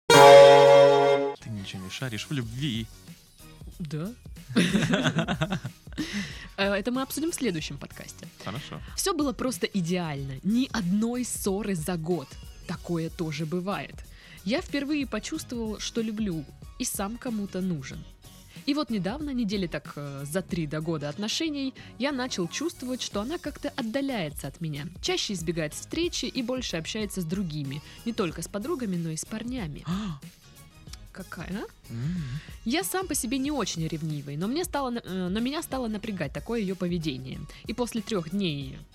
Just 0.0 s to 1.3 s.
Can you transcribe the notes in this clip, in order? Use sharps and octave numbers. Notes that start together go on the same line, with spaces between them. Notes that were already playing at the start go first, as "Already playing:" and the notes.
C#3 A#4